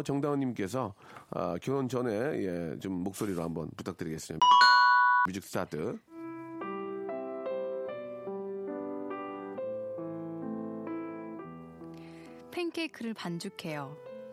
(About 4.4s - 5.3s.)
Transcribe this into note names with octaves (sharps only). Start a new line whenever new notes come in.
B5
C#6
F#6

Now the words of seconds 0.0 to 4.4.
정다은님께서 아, 결혼 전에 예, 좀 목소리로 한번 부탁드리겠습니다.